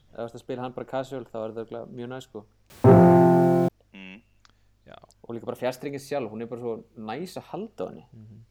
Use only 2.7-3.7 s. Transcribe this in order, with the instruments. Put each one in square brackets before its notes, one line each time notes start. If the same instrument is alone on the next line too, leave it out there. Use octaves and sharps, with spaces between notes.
[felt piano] C3 F3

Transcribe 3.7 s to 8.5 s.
Mm. Og líka bara fjastringin sjálf, hún er bara svo næs að halda henni.